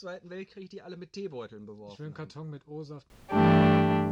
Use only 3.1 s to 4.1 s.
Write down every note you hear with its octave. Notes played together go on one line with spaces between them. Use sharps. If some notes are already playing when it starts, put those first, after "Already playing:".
G2 E3 A3 D4 G4